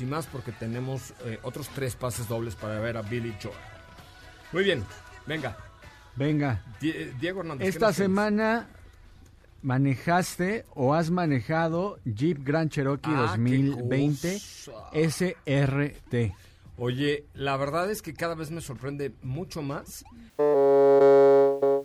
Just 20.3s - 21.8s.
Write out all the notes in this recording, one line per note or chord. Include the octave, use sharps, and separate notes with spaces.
D3
C#3
C#3
C#3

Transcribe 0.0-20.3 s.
y más porque tenemos eh, otros tres pases dobles para ver a Billy Joel. Muy bien, venga. Venga, Die- Diego Hernández. ¿qué esta tienes? semana manejaste o has manejado Jeep Grand Cherokee Ah, qué 2020 cosa. SRT. Oye, la verdad es que cada vez me sorprende mucho más